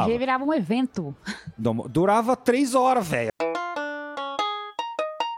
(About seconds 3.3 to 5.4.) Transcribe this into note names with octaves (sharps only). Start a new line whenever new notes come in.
E3
F4
D4
C#4
G#4
A#5
D#5
A#5